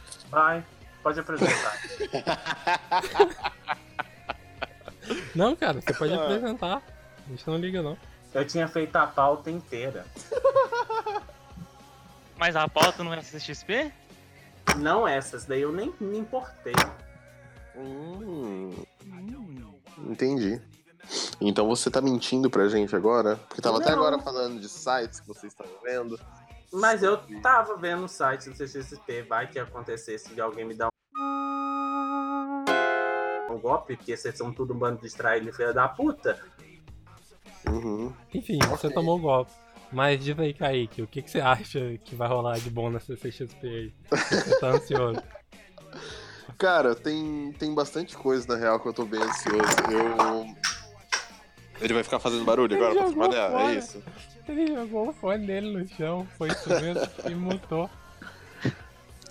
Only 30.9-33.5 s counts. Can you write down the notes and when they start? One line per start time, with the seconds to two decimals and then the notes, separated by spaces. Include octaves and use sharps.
31.15 C#4 D#6
32.67 F4 G#4 C5 E5 F#5 G#5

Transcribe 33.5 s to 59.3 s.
um golpe, porque vocês são tudo um bando de distraído filha da puta. Uhum. Enfim, você tomou o golpe. Mas diz aí, Kaique, o que, que você acha que vai rolar de bom na CCXP aí? Você tá ansioso. Cara, tem, tem bastante coisa na real que eu tô bem ansioso. Eu. Ele vai ficar fazendo barulho agora pra trabalhar, é isso. Ele jogou o fone dele no chão, foi isso mesmo, e mutou.